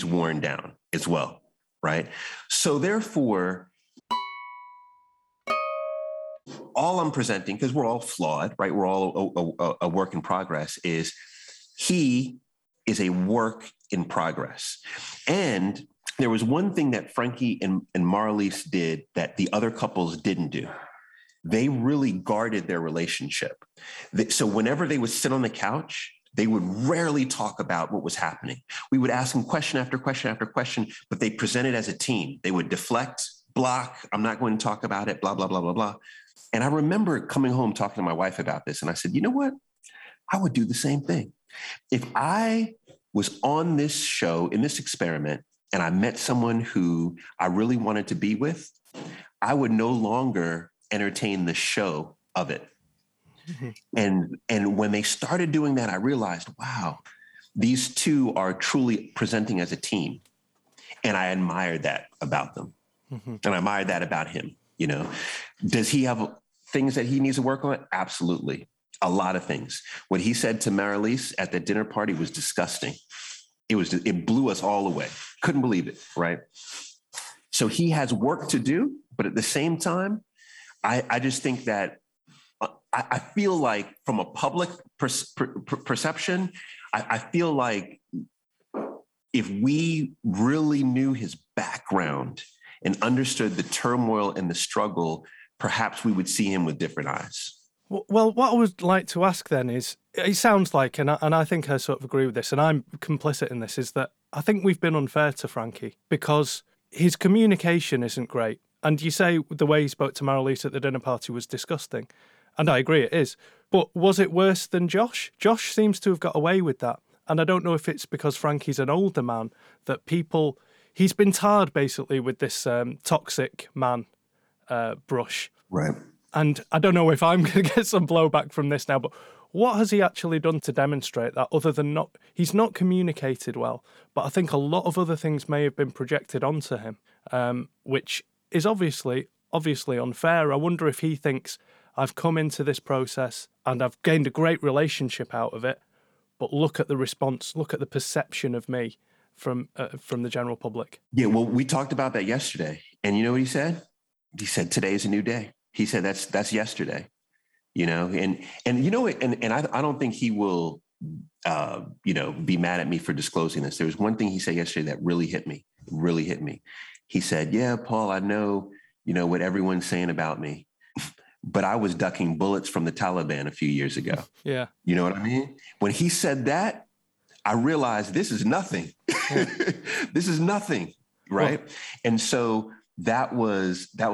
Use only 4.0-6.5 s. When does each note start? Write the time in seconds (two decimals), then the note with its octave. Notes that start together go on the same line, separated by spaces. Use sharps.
4.11 B5 C#6
5.47 C#5 D#5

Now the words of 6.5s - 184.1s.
all I'm presenting, because we're all flawed, right? We're all a, a, a, work in progress, is he is a work in progress. And there was one thing that Frankie and, and Marilyse did that the other couples didn't do. They really guarded their relationship. So whenever they would sit on the couch, they would rarely talk about what was happening. We would ask them question after question after question, but they presented as a team. They would deflect, block, I'm not going to talk about it, blah, blah, blah, blah, blah. And I remember coming home talking to my wife about this. And I said, you know what? I would do the same thing. If I was on this show, in this experiment, and I met someone who I really wanted to be with, I would no longer entertain the show of it. And, and when they started doing that, I realized, wow, these two are truly presenting as a team. And I admired that about them. Mm-hmm. And I admired that about him. You know, does he have things that he needs to work on? Absolutely. A lot of things. What he said to Marilyse at the dinner party was disgusting. It was it blew us all away. Couldn't believe it, right? So he has work to do, but at the same time, I, I just think that I, feel like from a public per, per, perception, I, I feel like if we really knew his background and understood the turmoil and the struggle perhaps we would see him with different eyes. Well, what I would like to ask then is it sounds like, and I, and I think I sort of agree with this, and I'm complicit in this, is that I think we've been unfair to Frankie because his communication isn't great. And you say the way he spoke to Marilyse at the dinner party was disgusting. And I agree, it is. But was it worse than Josh? Josh seems to have got away with that. And I don't know if it's because Frankie's an older man that people, he's been tarred basically with this um, toxic man uh, brush. Right. And I don't know if I'm going to get some blowback from this now, but what has he actually done to demonstrate that other than not, he's not communicated well, but I think a lot of other things may have been projected onto him, um, which is obviously, obviously unfair. I wonder if he thinks, I've come into this process and I've gained a great relationship out of it, but look at the response, look at the perception of me from uh, from the general public. Yeah, well, we talked about that yesterday, and you know what he said? He said today is a new day. He said that's that's yesterday. You know, and and you know, and and I I don't think he will, uh, you know, be mad at me for disclosing this. There was one thing he said yesterday that really hit me, really hit me. He said, "Yeah, Paul, I know, you know, what everyone's saying about me." But I was ducking bullets from the Taliban a few years ago. Yeah. You know what I mean? When he said that, I realized this is nothing. Yeah. this is nothing, right? Well, and so that was that